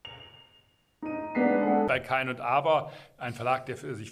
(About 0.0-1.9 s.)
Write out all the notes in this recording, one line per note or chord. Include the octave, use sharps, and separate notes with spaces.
F7
D#4 D#7
G#3 B3 D4 B6 C7
G#3 D4 G#4 A4 F#5